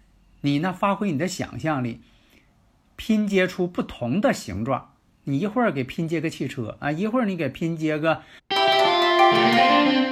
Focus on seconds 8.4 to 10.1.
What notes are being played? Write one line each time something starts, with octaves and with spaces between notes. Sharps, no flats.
E4 G4
E4 G4
D4
F4
E4
G4
A3 G4
A#3
C4 F4
D4
C4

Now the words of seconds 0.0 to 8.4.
你呢发挥你的想象力，拼接出不同的形状。你一会儿给拼接个汽车啊，一会儿你给拼接个